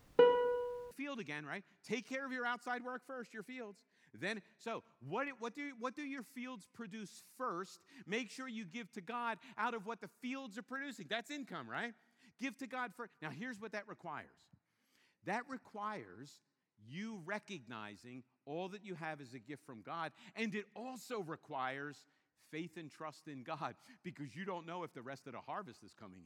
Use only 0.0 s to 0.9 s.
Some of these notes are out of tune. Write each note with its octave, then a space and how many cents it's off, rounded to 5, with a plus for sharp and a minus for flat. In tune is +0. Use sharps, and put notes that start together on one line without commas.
B4 -20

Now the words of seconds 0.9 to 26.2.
field again, right? Take care of your outside work first, your fields. Then, so what, what, do, what do your fields produce first? Make sure you give to God out of what the fields are producing. That's income, right? Give to God first. Now, here's what that requires that requires you recognizing all that you have is a gift from God, and it also requires faith and trust in God because you don't know if the rest of the harvest is coming